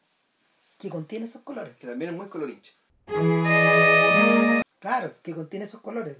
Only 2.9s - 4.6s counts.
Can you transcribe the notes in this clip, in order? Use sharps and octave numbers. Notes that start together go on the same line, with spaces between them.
E3 G#4
D5 D#5
G#3 A#3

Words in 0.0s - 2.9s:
que contiene esos colores. Que también es muy colorinche.